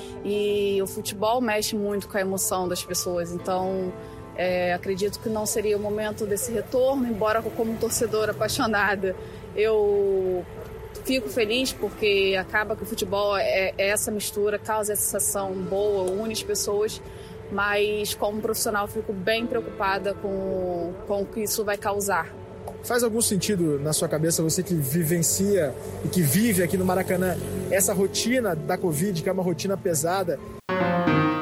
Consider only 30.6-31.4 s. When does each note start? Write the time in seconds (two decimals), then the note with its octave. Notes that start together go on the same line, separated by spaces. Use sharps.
30.69 F#3
30.80 F3
31.07 D#3